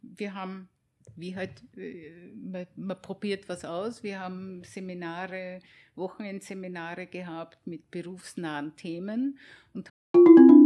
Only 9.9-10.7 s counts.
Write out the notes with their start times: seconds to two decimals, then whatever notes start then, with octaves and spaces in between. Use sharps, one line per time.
10.14 F4
10.26 E4
10.37 C4
10.49 D4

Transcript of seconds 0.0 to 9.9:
wir haben wie halt, äh, man, man, probiert was aus. Wir haben Seminare, Wochenendseminare gehabt mit berufsnahen Themen und